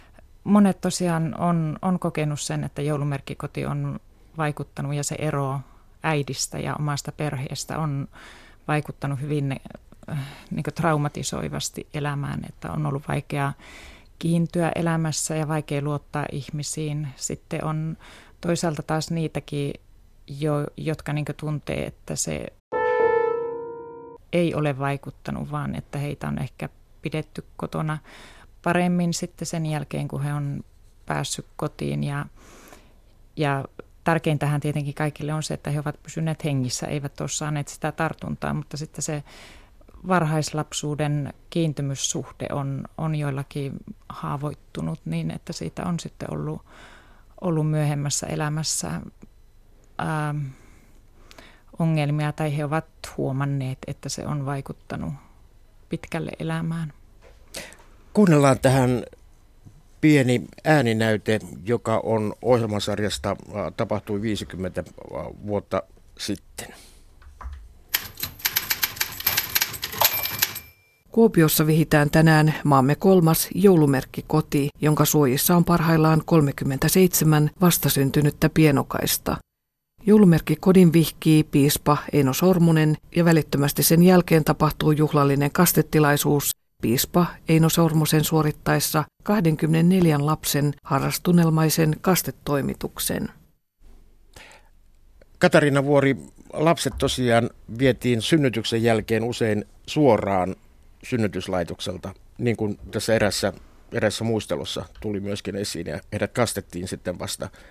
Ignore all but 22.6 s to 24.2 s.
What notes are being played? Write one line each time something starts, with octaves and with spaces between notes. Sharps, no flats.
A4 B4
A#4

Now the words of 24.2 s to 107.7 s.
ei ole vaikuttanut, vaan että heitä on ehkä pidetty kotona paremmin sitten sen jälkeen, kun he on päässyt kotiin. Ja, ja tärkeintähän tietenkin kaikille on se, että he ovat pysyneet hengissä, eivät ole saaneet sitä tartuntaa, mutta sitten se varhaislapsuuden kiintymyssuhde on, on joillakin haavoittunut niin, että siitä on sitten ollut, ollut myöhemmässä elämässä ää, ongelmia tai he ovat huomanneet, että se on vaikuttanut pitkälle elämään. Kuunnellaan tähän pieni ääninäyte, joka on ohjelmasarjasta tapahtui 50 vuotta sitten. Kuopiossa vihitään tänään maamme kolmas joulumerkki koti, jonka suojissa on parhaillaan 37 vastasyntynyttä pienokaista. Joulumerkki kodin vihkii piispa Eino Sormunen ja välittömästi sen jälkeen tapahtuu juhlallinen kastetilaisuus piispa Eino Sormusen suorittaessa 24 lapsen harrastunelmaisen kastetoimituksen. Katarina Vuori, lapset tosiaan vietiin synnytyksen jälkeen usein suoraan synnytyslaitokselta, niin kuin tässä erässä, erässä muistelussa tuli myöskin esiin, ja heidät kastettiin sitten vasta,